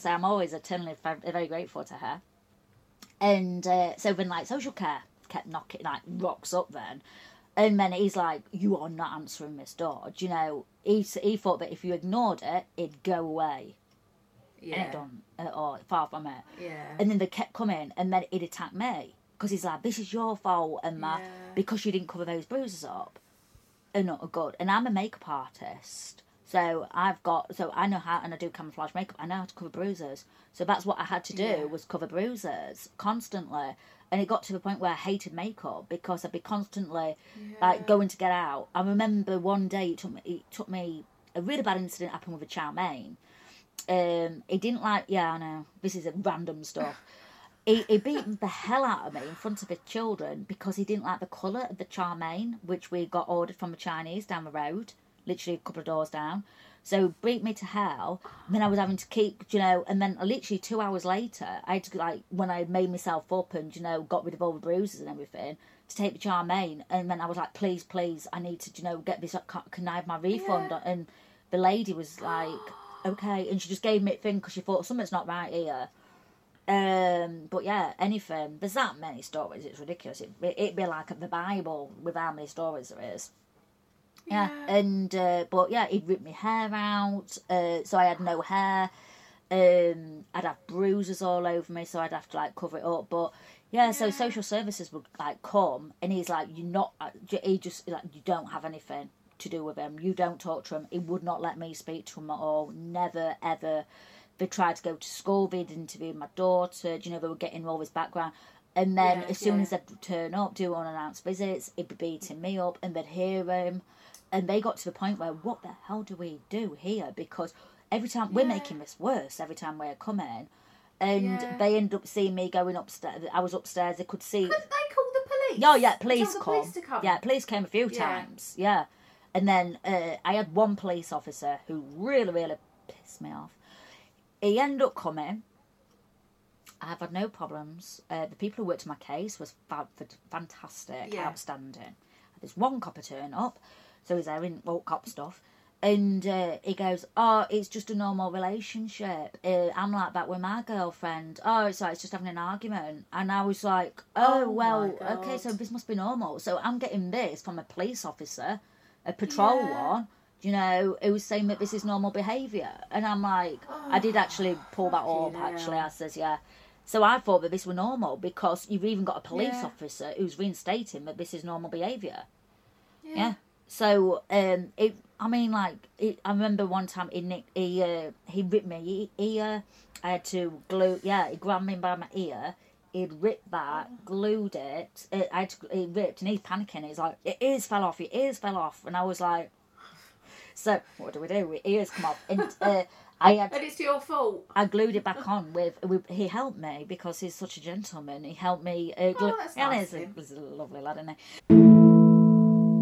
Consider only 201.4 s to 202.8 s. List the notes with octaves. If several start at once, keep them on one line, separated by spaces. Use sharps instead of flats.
E3 A3 E4